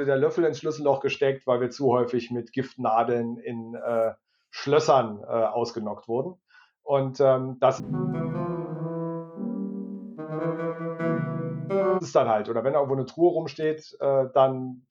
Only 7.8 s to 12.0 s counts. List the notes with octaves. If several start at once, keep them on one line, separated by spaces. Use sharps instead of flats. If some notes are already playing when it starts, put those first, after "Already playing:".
Already playing: C2 C3 D#3 G#3 B3
F#3
E3
F3
E3
D#3
E3
G3 A#3 C#4
D#3
D#3
E3
E3
E3
C3 D#3 E3 F#3 A#3 D#4
G3
F#3